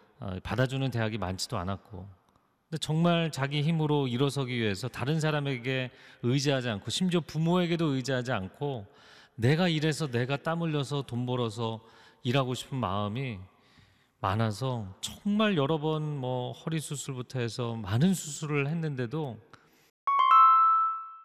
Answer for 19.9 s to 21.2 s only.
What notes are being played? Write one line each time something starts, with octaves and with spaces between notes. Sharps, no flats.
C#6
C6
E6